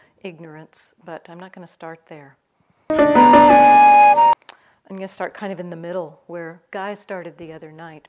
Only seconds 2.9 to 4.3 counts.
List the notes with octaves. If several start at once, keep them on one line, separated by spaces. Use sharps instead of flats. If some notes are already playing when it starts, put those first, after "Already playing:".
Already playing: D#4
D4
B3 A#5
D4
D4 G#5
A#5